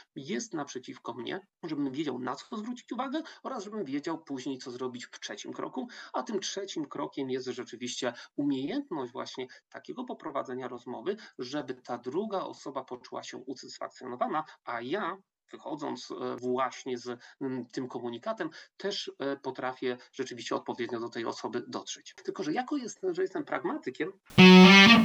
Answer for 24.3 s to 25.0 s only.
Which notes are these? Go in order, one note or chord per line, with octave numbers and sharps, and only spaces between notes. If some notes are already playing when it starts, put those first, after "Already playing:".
F#3
G3
A#3